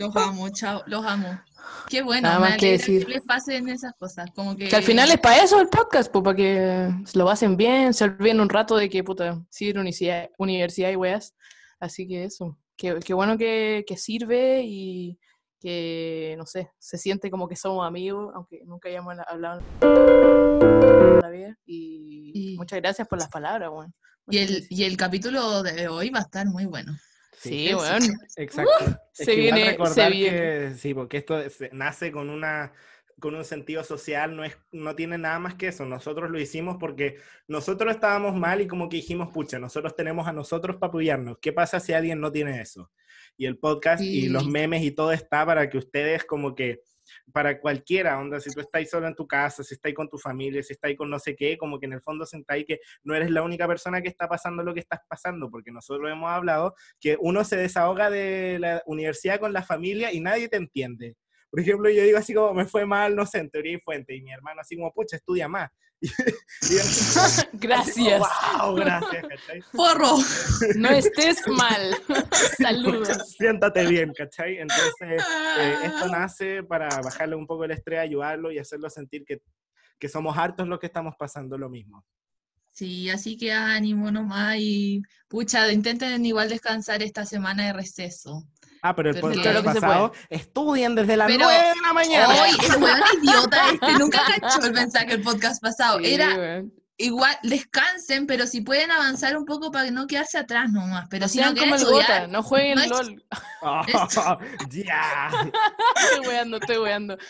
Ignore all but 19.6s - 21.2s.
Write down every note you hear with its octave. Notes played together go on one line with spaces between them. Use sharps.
D4 B4
C5
B4
D4
A2 B4
C5
B4
F#3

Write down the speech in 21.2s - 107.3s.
la vida. Y Y- muchas gracias por las palabras, weón. y, el, y el capítulo de hoy va a estar muy bueno. Sí, es- weón. Exacto. Es se que viene- se viene. que sí, porque esto nace con una con un sentido social, no es no tiene nada más que eso. Nosotros lo hicimos porque nosotros estábamos mal y como que dijimos, pucha, nosotros tenemos a nosotros para apoyarnos. ¿Qué pasa si alguien no tiene eso? Y el podcast y los Sí. memes y todo está para que ustedes como que para cualquiera, onda, si tú estás solo en tu casa, si estás con tu familia, si estás con no sé qué, como que en el fondo sentáis que no eres la única persona que está pasando lo que estás pasando, porque nosotros hemos hablado que uno se desahoga de la universidad con la familia y nadie te entiende. Por ejemplo, yo digo así como, me fue mal, no sé, en teoría y fuente, y mi hermano así como, pucha, estudia más. Y, así Gracias. wow, gracias, ¿cachai? ¡Porro! No estés mal. Saludos. Siéntate bien, ¿cachai? Entonces, eh, Ah. esto nace para bajarle un poco el estrés, ayudarlo y hacerlo sentir que, que somos hartos los que estamos pasando lo mismo. Sí, así que ánimo nomás y pucha, intenten igual descansar esta semana de receso. Ah, pero el podcast que pasado, estudien desde las Pero 9 de la mañana. Hoy, el weón idiota este nunca cachó el mensaje del podcast pasado. Sí, Era igual, descansen, pero si pueden avanzar un poco para no quedarse atrás nomás. Pero No si no sean quieren como el Gota, estudiar, no jueguen no LOL. Oh, ya. Estoy weando, estoy weando.